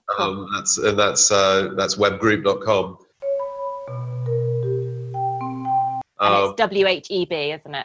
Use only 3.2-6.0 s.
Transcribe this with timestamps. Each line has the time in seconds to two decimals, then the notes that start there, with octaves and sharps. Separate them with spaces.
3.22 C#5
3.39 B5
3.88 B2
4.26 A#4
4.63 G4
5.14 G5
5.41 C4
5.65 G5